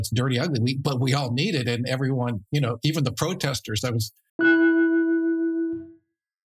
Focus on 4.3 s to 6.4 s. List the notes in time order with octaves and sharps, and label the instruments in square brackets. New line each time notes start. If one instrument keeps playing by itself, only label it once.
[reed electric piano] E4 F#6